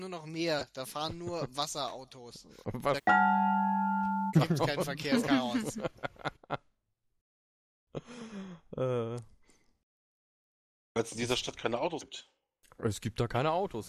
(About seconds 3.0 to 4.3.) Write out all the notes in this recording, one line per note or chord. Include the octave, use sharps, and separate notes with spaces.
G3 F#5 G#5 A5 F6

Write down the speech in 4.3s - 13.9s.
Da gibt's kein Verkehrschaos. äh, Weil es in dieser Stadt keine Autos gibt. es gibt da keine Autos,